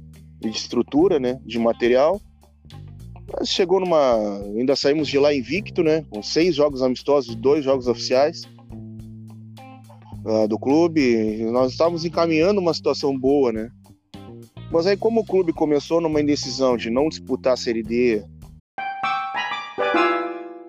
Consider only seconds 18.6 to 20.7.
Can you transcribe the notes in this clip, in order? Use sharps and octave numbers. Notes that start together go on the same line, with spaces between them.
G5
G5 C#6 D6 E6
G#5 A#5 B5
D6
G4 B4 D5 G#5 D6
E4 F4 F5 G#5 D6 E6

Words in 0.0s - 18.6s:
de estrutura, né, de material. Mas chegou numa. Ainda saímos de lá invicto, né? Com seis jogos amistosos, dois jogos oficiais uh, do clube. Nós estávamos encaminhando uma situação boa, né? Mas aí, como o clube começou numa indecisão de não disputar a Série D,